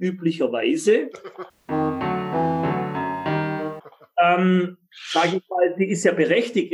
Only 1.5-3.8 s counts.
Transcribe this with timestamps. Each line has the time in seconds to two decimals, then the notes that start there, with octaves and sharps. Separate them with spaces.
1.69 F2 D#3
2.01 D3 F#3 A3
2.32 F2 E3
2.63 D3 F#3 A3
2.95 F#2
3.26 D#3 G3
3.58 D#3